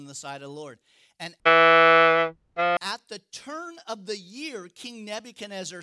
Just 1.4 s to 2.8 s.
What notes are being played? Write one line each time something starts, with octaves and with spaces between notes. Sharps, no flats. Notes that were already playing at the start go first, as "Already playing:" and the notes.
E3
F3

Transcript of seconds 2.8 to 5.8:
at the turn of the year, King Nebuchadnezzar